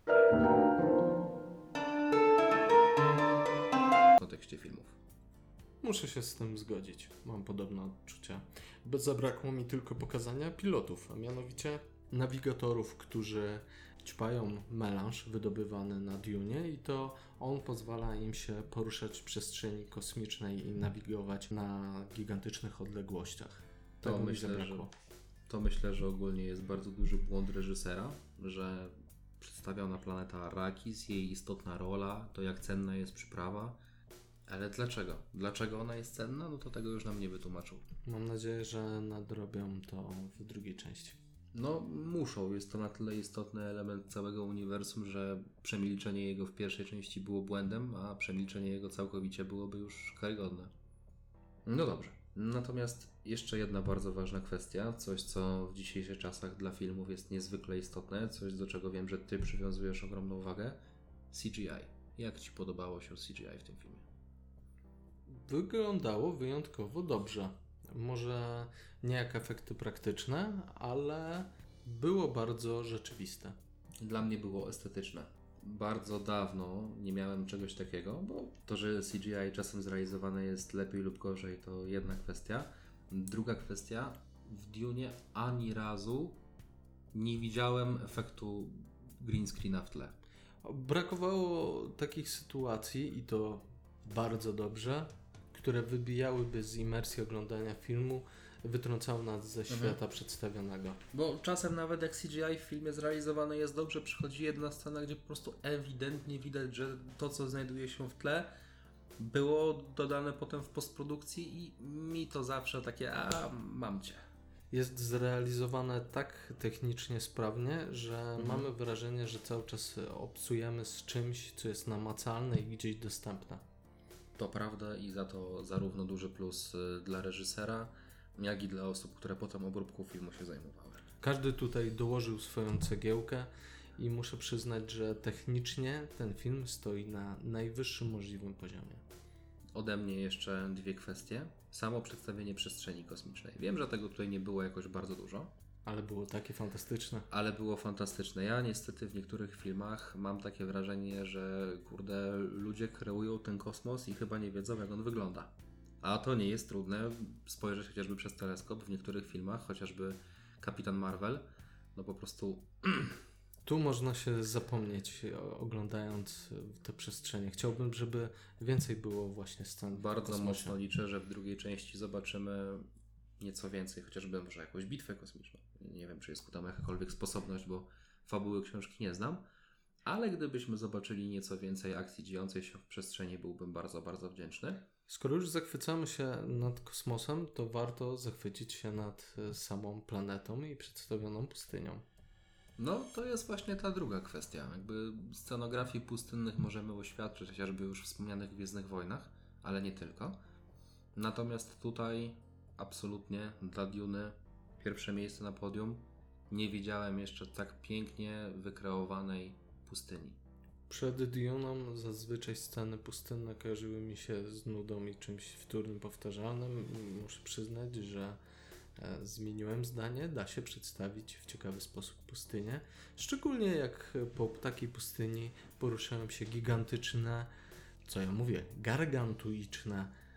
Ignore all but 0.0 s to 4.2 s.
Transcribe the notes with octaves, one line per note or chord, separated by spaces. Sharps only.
A#4 B4 D5 E5 F6
D#2 A2
D4 F#4 B4 F5 G5 A#5
D#3 F3 B3 C5
D4
A4
E4
A3
A#4
D3
D5
B4
C4
F5